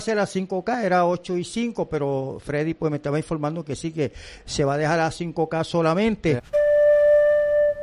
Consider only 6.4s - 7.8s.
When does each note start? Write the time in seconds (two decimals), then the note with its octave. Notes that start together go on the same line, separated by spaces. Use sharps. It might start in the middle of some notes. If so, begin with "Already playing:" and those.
6.53 D5